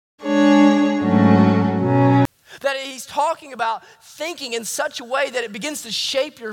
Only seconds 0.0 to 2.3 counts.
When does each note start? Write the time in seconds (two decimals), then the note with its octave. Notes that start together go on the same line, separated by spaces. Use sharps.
0.24 G#3 D4 G#4 C#5
1.01 G#2 F#3 A3 C#4 F#4
1.79 B2 F#3 C#4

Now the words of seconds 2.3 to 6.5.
That he's talking about thinking in such a way that it begins to shape your